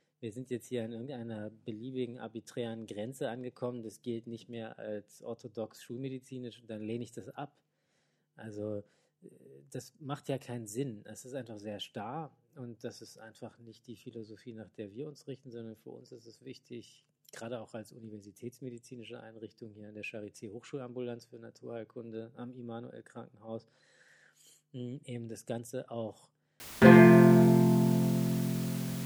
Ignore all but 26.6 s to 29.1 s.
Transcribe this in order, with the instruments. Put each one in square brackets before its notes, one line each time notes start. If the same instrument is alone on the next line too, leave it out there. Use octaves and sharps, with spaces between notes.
[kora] C3 F3 [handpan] A3 C5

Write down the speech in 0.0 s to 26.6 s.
wir sind jetzt hier an irgendeiner beliebigen arbiträren Grenze angekommen, das gilt nicht mehr als orthodox schulmedizinisch, dann lehne ich das ab. Also das macht ja keinen Sinn. Es ist einfach sehr starr und das ist einfach nicht die Philosophie, nach der wir uns richten, sondern für uns ist es wichtig, gerade auch als universitätsmedizinische Einrichtung hier an der Charité Hochschulambulanz für Naturheilkunde am Immanuel Krankenhaus, hm, eben das Ganze auch,